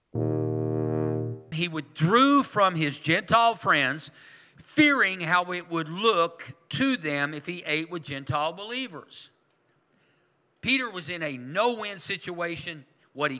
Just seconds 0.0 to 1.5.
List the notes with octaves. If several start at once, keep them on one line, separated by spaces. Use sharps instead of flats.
D#2 A#2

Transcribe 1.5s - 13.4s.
he withdrew from his Gentile friends, fearing how it would look to them if he ate with Gentile believers. Peter was in a no win situation. What he